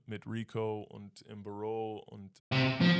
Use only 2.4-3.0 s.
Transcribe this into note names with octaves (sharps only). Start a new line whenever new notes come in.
C3
F3